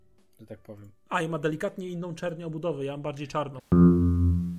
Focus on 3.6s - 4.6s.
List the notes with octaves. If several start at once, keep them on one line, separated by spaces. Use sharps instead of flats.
F2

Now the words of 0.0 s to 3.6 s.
że tak powiem. A i ma delikatnie inną czernię obudowy, ja mam bardziej czarną.